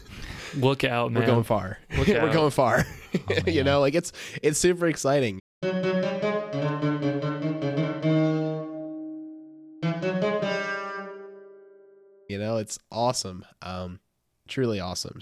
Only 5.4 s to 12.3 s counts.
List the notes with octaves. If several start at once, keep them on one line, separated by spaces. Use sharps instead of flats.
F#3
F#3
G3
G#3
C#3
D3
D3
C#3
D3
D#3
C#3
D#3
D3
D#3
E3
F#3
G#3
G3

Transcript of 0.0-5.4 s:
look out, man. We're going far. We're going far. Oh, you know, like it's it's super exciting.